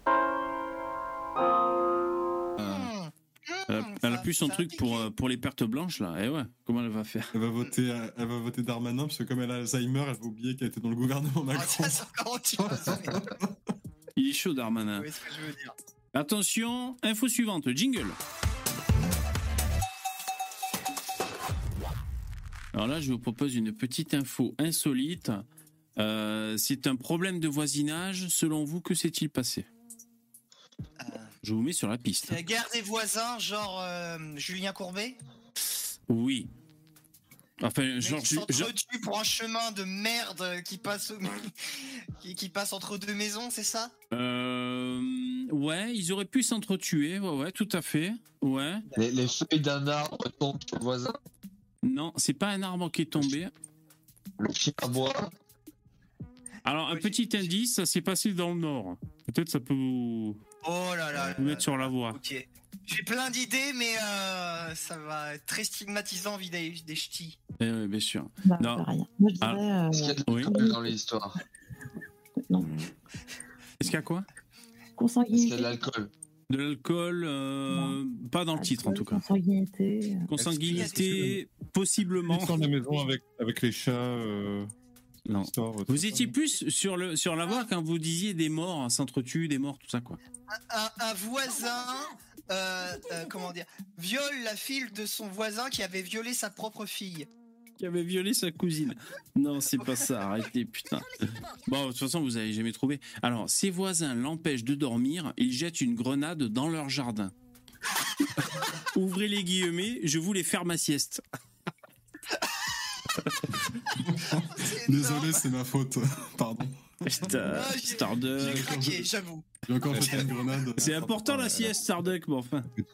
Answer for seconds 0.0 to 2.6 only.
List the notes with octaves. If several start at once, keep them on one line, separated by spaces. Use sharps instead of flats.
C#4 E4 A#4 C5
F3 A#3 C4 D#6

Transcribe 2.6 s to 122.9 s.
Mmh, Elle a, mmh, elle a plus son truc pour, euh, pour les pertes blanches, là. Et ouais, comment elle va faire? Elle va voter, euh, elle va voter Darmanin parce que comme elle a Alzheimer, elle va oublier qu'elle était dans le gouvernement Ah, Macron. ça, Il est chaud, Darmanin. Voyez ce que je veux dire. Attention, info suivante, jingle. Alors là, je vous propose une petite info insolite. Euh, c'est un problème de voisinage. Selon vous, que s'est-il passé? Euh, Je vous mets sur la piste. la guerre des voisins, genre euh, Julien Courbet? Oui. Enfin, genre, je- s'entretuent pour un chemin de merde qui passe, au- qui, qui passe entre deux maisons, c'est ça? Euh, ouais, ils auraient pu s'entretuer, ouais, ouais, tout à fait, ouais. Les, les feuilles d'un arbre tombent sur le voisin? Non, c'est pas un arbre qui est tombé. Le chien à bois. Alors, un petit indice, ça s'est passé dans le nord. Peut-être ça peut vous, Oh là là. vous mettre sur la voie. Ok. J'ai plein d'idées, mais euh, ça va être très stigmatisant vis-à-vis des, des ch'tis. Eh oui, bien sûr. Bah, Non. Moi, je Ah. dirais. euh, Est-ce qu'il y a de Oui. l'alcool dans l'histoire non, Est-ce qu'il y a quoi? Est-ce qu'il y a consanguinité. de l'alcool? De l'alcool, euh, pas dans le titre en tout cas. Consanguinité. euh, Consanguinité, possiblement. Sur la maison avec, avec les chats. Non. Vous étiez plus sur, le, sur la voie quand vous disiez des morts, hein, s'entretuent, des morts, tout ça quoi. Un, un voisin, euh, euh, comment dire, viole la fille de son voisin qui avait violé sa propre fille. Qui avait violé sa cousine. Non, c'est pas ça, arrêtez, putain. Bon, de toute façon, vous avez jamais trouvé. Alors, ses voisins l'empêchent de dormir, ils jettent une grenade dans leur jardin. Ouvrez les guillemets, je voulais faire ma sieste. Désolé, c'est ma faute. Pardon. Putain, Ah, j'ai- Starduck. J'ai craqué, j'avoue. J'ai encore jeté une grenade. C'est important la sieste, Starduck, mais enfin.